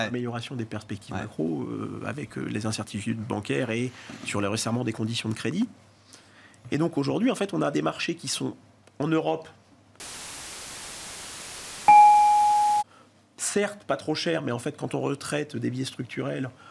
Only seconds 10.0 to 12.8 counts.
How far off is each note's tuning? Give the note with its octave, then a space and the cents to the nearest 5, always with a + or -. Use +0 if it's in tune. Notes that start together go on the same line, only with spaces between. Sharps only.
G#5 +10